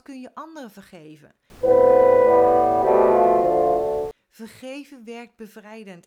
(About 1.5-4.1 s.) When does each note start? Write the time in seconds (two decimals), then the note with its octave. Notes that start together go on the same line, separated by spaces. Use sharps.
1.64 A2 G3 B3 C4 B4
2.23 A2 G3 B3
2.82 B2 G3 A3 C4 G4
3.11 F3 F4
3.41 D2 D3 A3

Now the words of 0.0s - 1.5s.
kun je anderen vergeven?